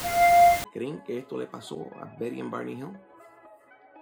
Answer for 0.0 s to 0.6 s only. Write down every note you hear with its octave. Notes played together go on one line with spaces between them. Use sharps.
F5